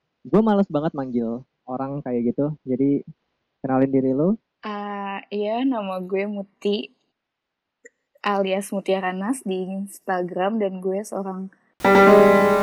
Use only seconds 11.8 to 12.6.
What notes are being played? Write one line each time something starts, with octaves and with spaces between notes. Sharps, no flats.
G3
G3
G#3